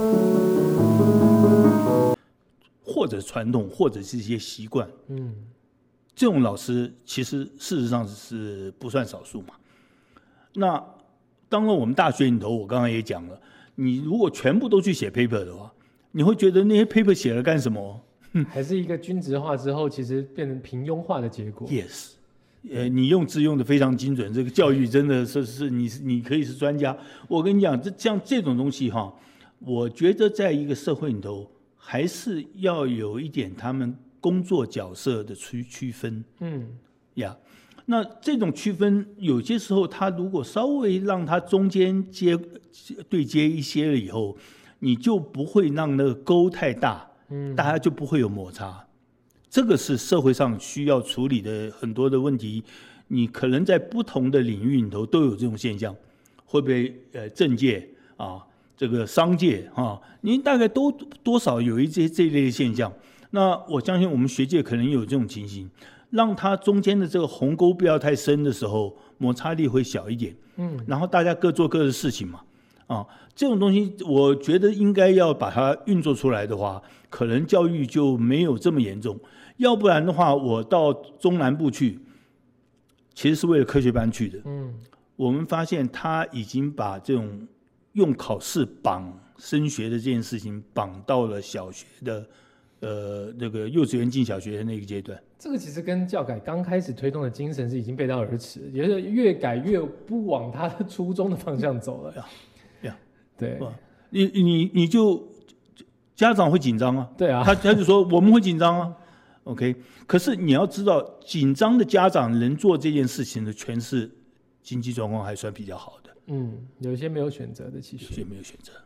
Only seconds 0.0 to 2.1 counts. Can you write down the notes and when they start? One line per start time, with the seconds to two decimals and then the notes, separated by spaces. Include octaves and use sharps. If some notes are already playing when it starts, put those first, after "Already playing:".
Already playing: A3
0.12 F#3
0.34 F#3
0.56 D#3
0.78 A2
0.99 G#3
1.21 A2
1.43 G#3
1.64 D#4
1.86 B2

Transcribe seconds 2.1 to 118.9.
或者传统或者是一些习惯，嗯，这种老师其实事实上是不算少数嘛。那当然，我们大学里头，我刚刚也讲了，你如果全部都去写 paper 的话，你会觉得那些 paper 写了干什么 还是一个均值化之后，其实变成平庸化的结果。？Yes，呃，你用字用的非常精准，这个教育真的是是你是你可以是专家。我跟你讲，这像这种东西哈，我觉得在一个社会里头，还是要有一点他们工作角色的区区分。嗯，呀那这种区分，有些时候他如果稍微让他中间接对接一些了以后，你就不会让那个沟太大，嗯，大家就不会有摩擦。这个是社会上需要处理的很多的问题，你可能在不同的领域里头都有这种现象，会不会呃政界啊，这个商界啊，您大概都多少有一些这一类的现象。那我相信我们学界可能有这种情形，让它中间的这个鸿沟不要太深的时候，摩擦力会小一点。嗯，然后大家各做各的事情嘛。啊，这种东西我觉得应该要把它运作出来的话，可能教育就没有这么严重。要不然的话，我到中南部去，其实是为了科学班去的。嗯，我们发现他已经把这种用考试绑升学的这件事情绑到了小学的呃那个幼稚园进小学的那个阶段。这个其实跟教改刚开始推动的精神是已经背道而驰，也就是越改越不往他的初衷的方向走了。对吧？你你你就家长会紧张啊，对啊，他他就说我们会紧张啊，OK。可是你要知道，紧张的家长能做这件事情的，全是经济状况还算比较好的，嗯，有些没有选择的，其有些实，没有选择。